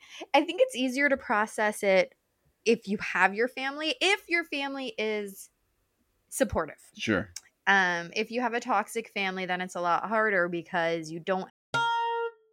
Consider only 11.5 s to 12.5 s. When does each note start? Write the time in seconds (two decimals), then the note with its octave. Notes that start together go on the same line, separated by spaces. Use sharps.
11.74 A#4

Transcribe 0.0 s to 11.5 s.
i think it's easier to process it if you have your family if your family is supportive Sure. um if you have a toxic family then it's a lot harder because you don't